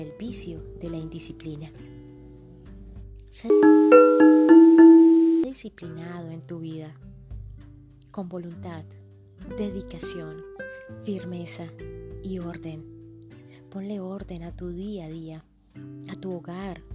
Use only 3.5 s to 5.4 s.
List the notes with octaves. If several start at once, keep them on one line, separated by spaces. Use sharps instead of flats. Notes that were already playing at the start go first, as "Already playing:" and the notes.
Already playing: D#4 G#4
D#4
B4
D#4
E4
E4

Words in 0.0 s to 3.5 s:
el vicio de la indisciplina. Sé